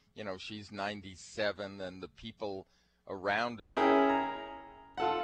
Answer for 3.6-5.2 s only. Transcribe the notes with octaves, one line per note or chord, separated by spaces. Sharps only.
C#4 E4 G#4 A#4 E5 G5
A#5
F4 A4 F#5